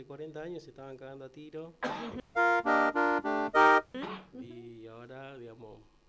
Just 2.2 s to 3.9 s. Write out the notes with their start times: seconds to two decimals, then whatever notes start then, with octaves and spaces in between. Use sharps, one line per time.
2.36 F4 A#4 F5
2.65 A#3 D4 G4 A#4 D#5
2.94 D4 F4 A#4
3.24 A3 D4 G4
3.54 D#4 G4 A#4 D#5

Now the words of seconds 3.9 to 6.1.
Y ahora, digamos,